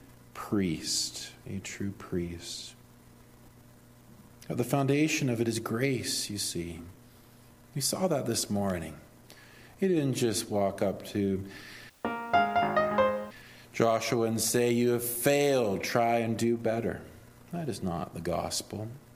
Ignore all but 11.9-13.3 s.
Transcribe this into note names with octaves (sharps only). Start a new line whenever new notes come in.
A#3
G#3 F5
F5
G#1
D#5
G#3
C5